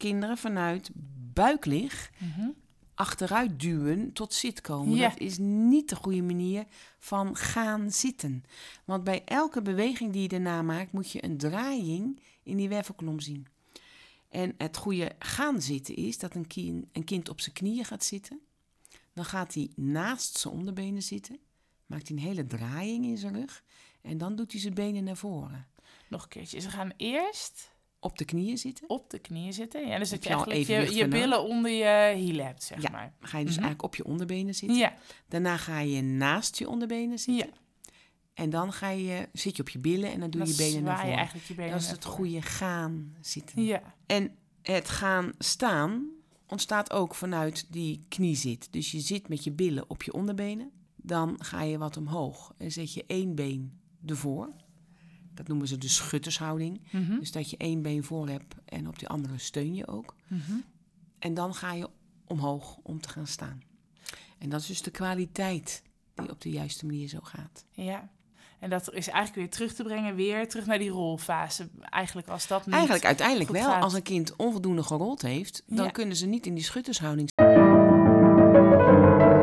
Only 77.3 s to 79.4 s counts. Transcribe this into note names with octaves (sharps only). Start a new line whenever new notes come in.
A2 D#5
E3 G3 D5
A2 D#5
E3 G3
A2
E3 G3
A2 D#5
E3 G3 C#5
G1 C#5
B4
G2 D#3 C5
G1 C5
B4
E5
D#3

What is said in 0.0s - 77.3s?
kinderen vanuit buiklig Mhm. achteruit duwen tot zit komen. Ja. Dat is niet de goede manier van gaan zitten. Want bij elke beweging die je daarna maakt, moet je een draaiing in die wervelkolom zien. En het goede gaan zitten is dat een kind, een kind op zijn knieën gaat zitten. Dan gaat hij naast zijn onderbenen zitten. Maakt hij een hele draaiing in zijn rug. En dan doet hij zijn benen naar voren. Nog een keertje. Ze gaan eerst Op de knieën zitten. op de knieën zitten. Ja, dus dat je eigenlijk je, je billen onder je hielen hebt, zeg Ja. maar. Ga je dus Mhm. eigenlijk op je onderbenen zitten. Ja. Daarna ga je naast je onderbenen zitten. Ja. En dan ga je, zit je op je billen en dan doe je Dan je benen naar zwaai je voren. eigenlijk je benen Dat is het voren. goede gaan zitten. Ja. En het gaan staan ontstaat ook vanuit die kniezit. Dus je zit met je billen op je onderbenen. Dan ga je wat omhoog en zet je één been ervoor. Dat noemen ze de schuttershouding. Mhm. Dus dat je één been voor hebt en op die andere steun je ook. Mhm. En dan ga je omhoog om te gaan staan. En dat is dus de kwaliteit die op de juiste manier zo gaat. Ja. En dat is eigenlijk weer terug te brengen, weer terug naar die rolfase. Eigenlijk als dat niet... Eigenlijk uiteindelijk wel, gaat. als een kind onvoldoende gerold heeft, dan Ja. kunnen ze niet in die schuttershouding